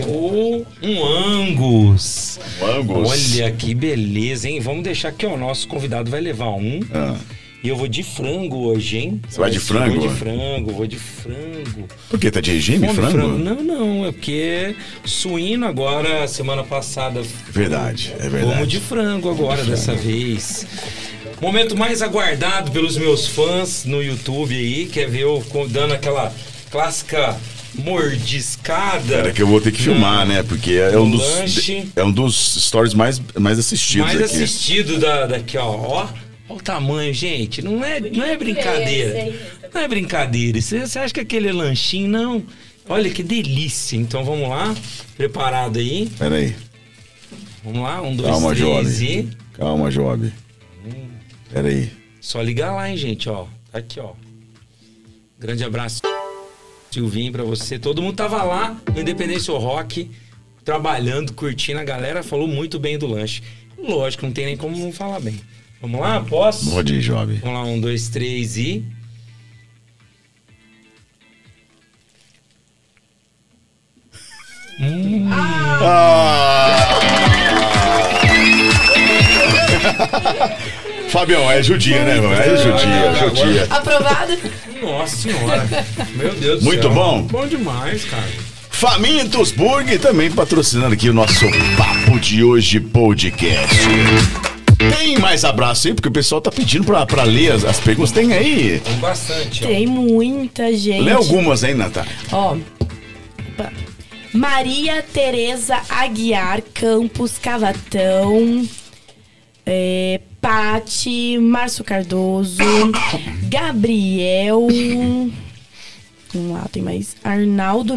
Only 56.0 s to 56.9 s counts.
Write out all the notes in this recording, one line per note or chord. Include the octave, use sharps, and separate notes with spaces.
G4 A4 D5 B5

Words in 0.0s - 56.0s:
o- um Angus. Um Angus. Olha que beleza, hein? Vamos deixar aqui, ó. Nosso convidado vai levar um. Ah, E eu vou de frango hoje, hein? Você vai de frango? Vou de frango, vou de frango. por que? Tá de regime, Fome, frango? Não, não, é porque suíno agora, semana passada. Verdade, é Vamos verdade. de frango agora, dessa vez. Momento mais aguardado pelos meus fãs no YouTube aí, quer ver eu dando aquela clássica mordiscada. Era que eu vou ter que filmar, né? Porque é um dos lanche. é um dos stories mais, mais assistidos mais aqui. assistido da, daqui, ó. ó. Olha o tamanho, gente. Não é, não é brincadeira. Não é brincadeira. Você você acha que aquele é lanchinho, não. Olha que delícia. Então vamos lá. Preparado aí. Pera aí. Vamos lá. Um, dois, Calma, três Job. e. Calma, Job. Pera aí. Só ligar lá, hein, gente, ó. Tá aqui, ó. Grande abraço,